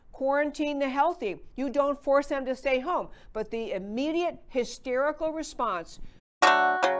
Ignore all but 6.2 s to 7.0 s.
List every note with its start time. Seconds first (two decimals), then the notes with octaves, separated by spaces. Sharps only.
6.42 D3 F#3 A3 D4 F#4
6.83 C#3 F#3